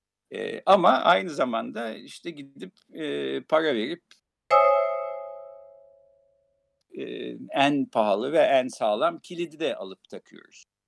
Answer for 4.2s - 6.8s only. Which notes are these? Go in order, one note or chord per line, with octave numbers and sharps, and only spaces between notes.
C5 C#5 E5 G#5 D#6 E6